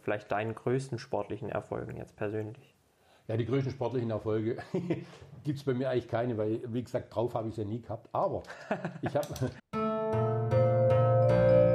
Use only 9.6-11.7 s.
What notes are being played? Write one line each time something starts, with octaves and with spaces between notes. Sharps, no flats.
A3
A#2
A#2 C5
A#2
D5
A#1 C5
D5